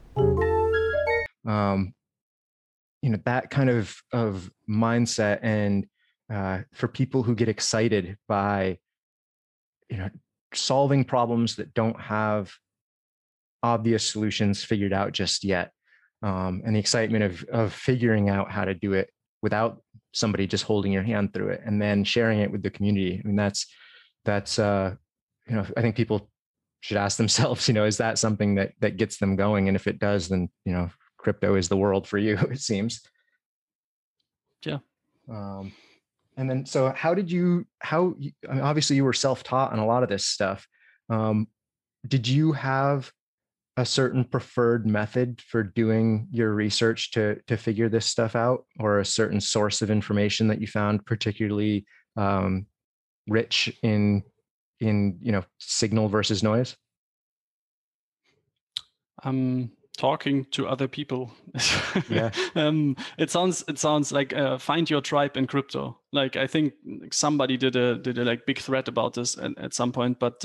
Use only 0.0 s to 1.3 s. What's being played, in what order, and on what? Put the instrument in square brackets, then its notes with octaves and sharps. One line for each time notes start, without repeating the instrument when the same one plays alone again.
[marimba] E2 G4 G#5 [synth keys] C3 F#3 [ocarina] G#4
[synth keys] F4 A5 [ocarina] A4 [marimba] C6 A#6
[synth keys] F6 G#6
[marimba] D5 D#5
[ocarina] A#4 [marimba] A5 [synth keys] A#6 C#7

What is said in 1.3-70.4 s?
um, you know that kind of of mindset and uh, for people who get excited by you know solving problems that don't have obvious solutions figured out just yet um, and the excitement of of figuring out how to do it without somebody just holding your hand through it and then sharing it with the community. I mean that's that's uh you know i think people should ask themselves you know is that something that that gets them going? And if it does then you know crypto is the world for you it seems. Yeah. Um and then so how did you how I mean, obviously you were self-taught on a lot of this stuff. Um did you have a certain preferred method for doing your research to to figure this stuff out or a certain source of information that you found particularly um, rich in in you know signal versus noise? Um talking to other people. Yeah. Um it sounds it sounds like uh, find your tribe in crypto. Like i think somebody did a did a like big thread about this at, at some point but